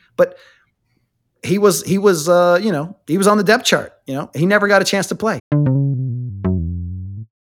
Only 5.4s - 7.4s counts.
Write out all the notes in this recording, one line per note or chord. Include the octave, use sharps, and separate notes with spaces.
D3
C3
C#3
B2
C3
A#2
B2
G2
F#2
E2
F2
F#2
G2
A2